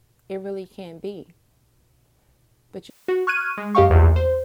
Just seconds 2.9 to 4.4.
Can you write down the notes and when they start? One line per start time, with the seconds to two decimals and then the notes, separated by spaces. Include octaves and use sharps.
3.08 F#4
3.27 C#6 F6 F#6 G#6 D#7
3.57 G#3
3.75 F#2 G4 D#5 F5 G5 C#6
3.90 A#1 E2
4.16 C5